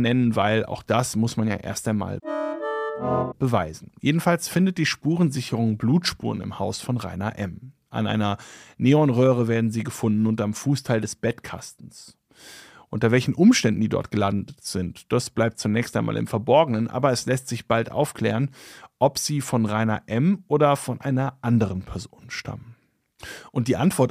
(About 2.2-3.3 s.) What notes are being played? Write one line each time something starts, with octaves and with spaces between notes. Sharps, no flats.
D4 E4 D#5
A4 D5
F2 C3 G#3 B3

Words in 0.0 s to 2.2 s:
nennen, weil auch das muss man ja erst einmal